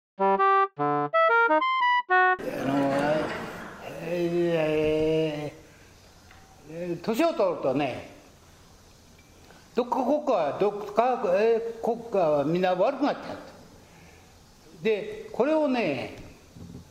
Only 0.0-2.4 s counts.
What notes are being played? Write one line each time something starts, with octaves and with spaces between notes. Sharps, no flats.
G3
G4
D3
E5
A#4
D#4
C6
B5
F#4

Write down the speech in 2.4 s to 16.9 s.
のえー、年を取るとねどっか国家はどっか、えー、国家はみんな悪くなっちゃうでこれをね、